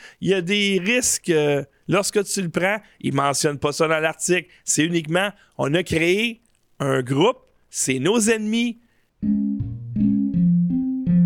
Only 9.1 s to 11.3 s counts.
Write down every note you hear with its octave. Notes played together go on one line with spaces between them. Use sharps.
G#3 C#4
A#2
G#3 C#4
F3
C4
F3